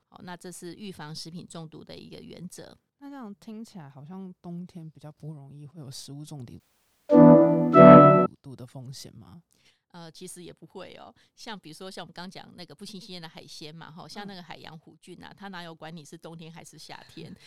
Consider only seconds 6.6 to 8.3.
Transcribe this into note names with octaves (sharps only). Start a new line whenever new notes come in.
E3 B3 D4
D3 F#3 B3 D4 E5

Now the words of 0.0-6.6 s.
好，那这是预防食品中毒的一个原则。那这样听起来好像冬天比较不容易会有食物中